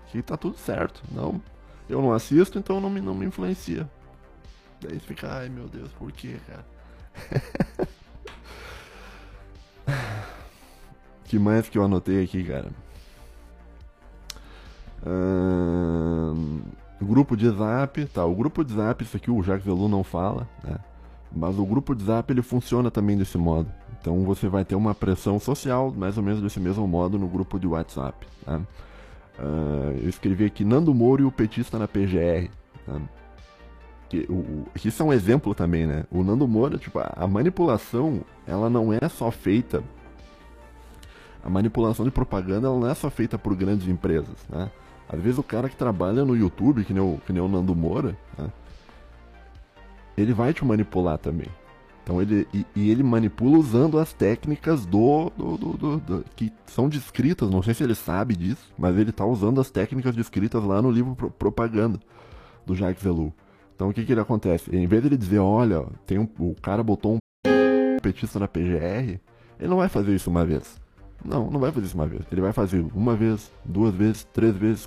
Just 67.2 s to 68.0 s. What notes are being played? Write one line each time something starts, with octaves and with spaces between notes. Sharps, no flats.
C4 G#4